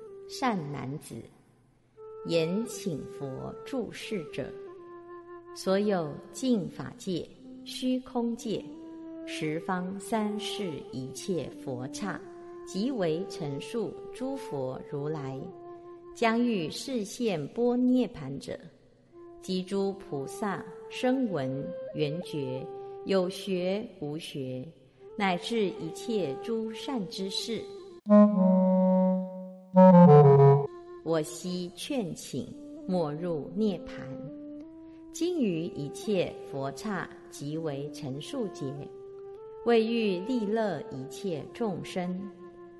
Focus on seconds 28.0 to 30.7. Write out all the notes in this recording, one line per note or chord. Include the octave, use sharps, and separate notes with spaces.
G#3
F#3
F#3
F3
D3
C#3
C#3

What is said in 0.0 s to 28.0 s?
善男子，言请佛住世者，所有净法界。虚空界，十方三世一切佛刹，即为陈述诸佛如来，将欲示现波涅盘者，即诸菩萨声闻缘觉，有学无学，乃至一切诸善之事，